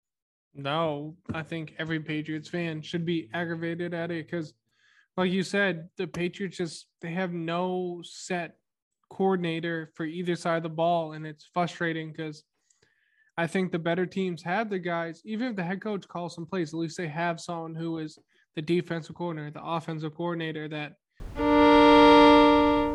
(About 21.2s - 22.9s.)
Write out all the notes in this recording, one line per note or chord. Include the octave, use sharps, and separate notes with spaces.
D4 A#4